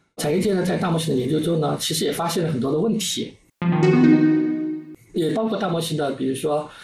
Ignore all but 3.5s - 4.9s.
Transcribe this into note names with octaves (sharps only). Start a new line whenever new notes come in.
F3
D#3
F#4
B3
D#4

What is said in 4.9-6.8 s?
也包括大模型的，比如说